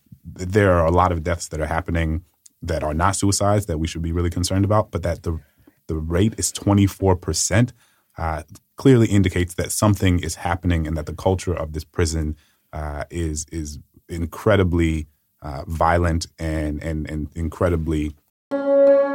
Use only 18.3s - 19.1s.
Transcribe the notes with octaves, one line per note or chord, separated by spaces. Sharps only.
C#4
C#4